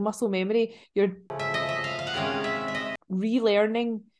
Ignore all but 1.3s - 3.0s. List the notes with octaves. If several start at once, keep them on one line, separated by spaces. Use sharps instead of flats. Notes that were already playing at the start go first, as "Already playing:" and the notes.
Already playing: C#3 F3 A3 C#4
E5
D#5
E5
F5
F5
F#5
C3 D#3 G#3 C#4 F5
E5
E5
D#5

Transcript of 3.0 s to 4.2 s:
relearning